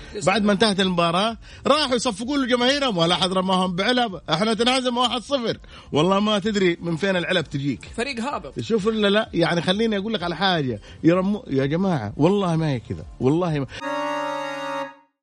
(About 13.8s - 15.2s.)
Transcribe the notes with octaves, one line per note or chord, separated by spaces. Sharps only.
D3 C#4 D4 C#5 A#5 D#6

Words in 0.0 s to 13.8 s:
بعد ما انتهت المباراة راحوا يصفقوا له جماهيرهم ولا حد رماهم بعلب. إحنا تنهزم 1-0 والله ما تدري من فين العلب تجيك. فريق هابط. شوف ولا لا؟ يعني خليني أقول لك على حاجة. يرمو يا جماعة والله ما هي كذا. والله ما.